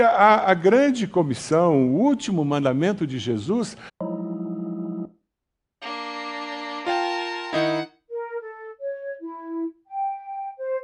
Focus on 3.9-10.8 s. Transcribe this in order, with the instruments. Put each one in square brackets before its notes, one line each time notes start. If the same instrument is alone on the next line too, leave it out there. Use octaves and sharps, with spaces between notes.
[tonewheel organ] F3 F#3 G#3 D#4 E4
[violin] A#3 D4
[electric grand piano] F4 F5 G5 [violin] A#4 A5
[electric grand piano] D#3 D#4 E4 [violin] F#5
[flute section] A#4
A4
C#5
E4
G5
C5